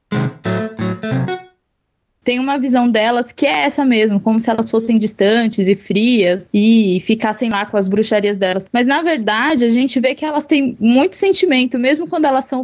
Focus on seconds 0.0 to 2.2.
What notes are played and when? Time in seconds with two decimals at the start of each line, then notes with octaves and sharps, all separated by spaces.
0.12 C3 D#3 G#3
0.45 A2 F#3 A3
0.79 A2 F#3
1.03 A3
1.11 C3 F#3 C4
1.28 F#4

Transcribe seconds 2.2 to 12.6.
têm uma visão delas que é essa mesmo, como se elas fossem distantes e frias e ficassem lá com as bruxarias delas. Mas, na verdade, a gente vê que elas têm muito sentimento, mesmo quando elas são